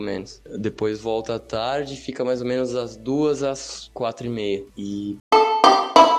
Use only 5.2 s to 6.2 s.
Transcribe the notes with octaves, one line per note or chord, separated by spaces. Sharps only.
A4
G4
E4